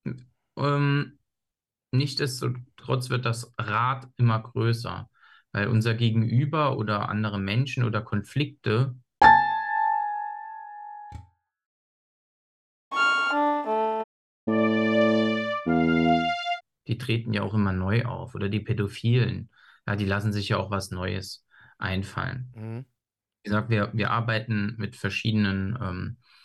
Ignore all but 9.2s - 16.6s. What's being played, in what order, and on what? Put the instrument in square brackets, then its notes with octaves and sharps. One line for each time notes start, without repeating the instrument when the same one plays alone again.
[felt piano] G#5 A5 A6
[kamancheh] C#6 F6
D4
A3
[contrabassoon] A2 [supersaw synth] D5
[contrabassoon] E2 [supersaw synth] F5